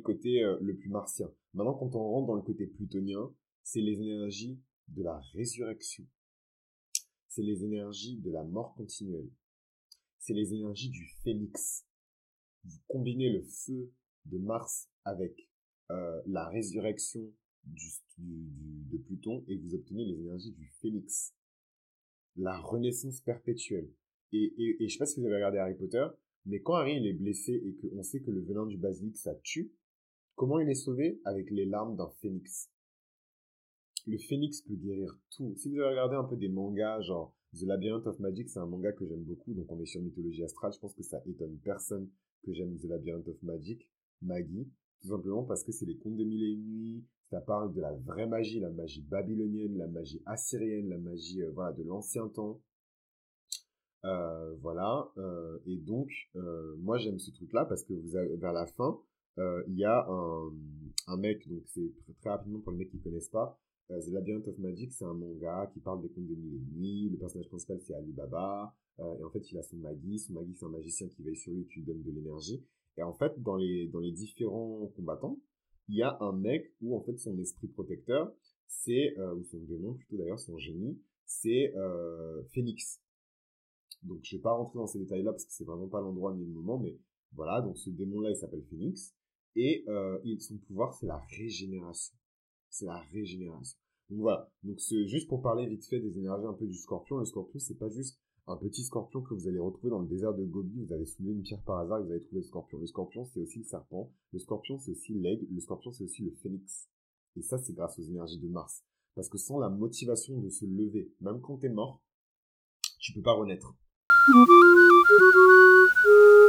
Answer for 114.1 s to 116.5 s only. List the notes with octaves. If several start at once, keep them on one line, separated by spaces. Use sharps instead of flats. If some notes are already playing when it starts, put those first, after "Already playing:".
Already playing: F6
C#4
B3 D6
F4 D6
F6
F#6
D6
F6
G#4
F#4 F#6
F#4 F6
F#6
F#6
G#4 F6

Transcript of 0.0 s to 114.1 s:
côté euh, le plus martien. Maintenant quand on rentre dans le côté plutonien, c'est les énergies de la résurrection. C'est les énergies de la mort continuelle. C'est les énergies du phénix. Vous combinez le feu de Mars avec euh, la résurrection du, du, de Pluton et vous obtenez les énergies du phénix. La renaissance perpétuelle. Et, et, je sais pas si vous avez regardé Harry Potter, mais quand Harry il est blessé et qu'on sait que le venin du basilic ça tue, comment il est sauvé? Avec les larmes d'un phénix. Le phénix peut guérir tout. Si vous avez regardé un peu des mangas, genre The Labyrinth of Magic, c'est un manga que j'aime beaucoup, donc on est sur mythologie astrale, je pense que ça étonne personne que j'aime The Labyrinth of Magic, Maggie, tout simplement parce que c'est les contes des mille et une nuits, ça parle de la vraie magie, la magie babylonienne, la magie assyrienne, la magie euh, voilà de l'ancien temps. Euh, voilà. Euh, et donc, moi j'aime ce truc-là parce que vers la fin, il y a un, mec, donc c'est très, rapidement pour les mecs qui connaissent pas, The Labyrinth of Magic, c'est un manga qui parle des contes des mille et nuits. Le personnage principal, c'est Alibaba. Et en fait, il a son Magi. Son Magi, c'est un magicien qui veille sur lui qui lui donne de l'énergie. Et en fait, dans les, dans les différents combattants, il y a un mec où en fait son esprit protecteur, c'est, euh, ou son démon plutôt d'ailleurs, son génie, c'est euh, Phoenix. Donc je vais pas rentrer dans ces détails-là parce que c'est vraiment pas l'endroit ni le moment, mais voilà, donc ce démon-là il s'appelle Phoenix, et euh, son pouvoir c'est la régénération. C'est la régénération. Donc voilà, donc juste pour parler vite fait des énergies un peu du scorpion, le scorpion c'est pas juste un petit scorpion que vous allez retrouver dans le désert de Gobi. Vous avez soulevé une pierre par hasard et vous allez trouver le scorpion. Le scorpion, c'est aussi le serpent. Le scorpion, c'est aussi l'aigle. Le scorpion, c'est aussi le phénix. Et ça, c'est grâce aux énergies de Mars. Parce que sans la motivation de se lever, même quand t'es mort, tu peux pas renaître.